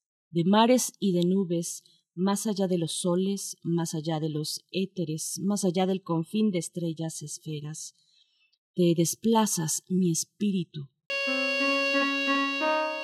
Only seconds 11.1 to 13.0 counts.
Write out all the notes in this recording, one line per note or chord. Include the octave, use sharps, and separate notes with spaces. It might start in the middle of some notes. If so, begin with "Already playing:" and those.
Already playing: C#5
C4
C#4
C#4
C#4
D#4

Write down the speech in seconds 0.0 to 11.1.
de mares y de nubes, más allá de los soles, más allá de los éteres, más allá del confín de estrellas esferas. Te desplazas, mi espíritu,